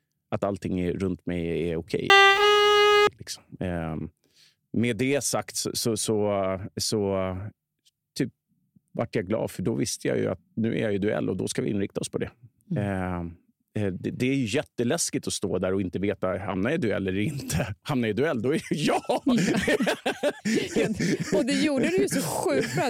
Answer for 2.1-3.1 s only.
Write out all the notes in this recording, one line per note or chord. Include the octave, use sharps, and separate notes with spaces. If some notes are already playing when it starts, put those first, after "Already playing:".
Already playing: G4
G#4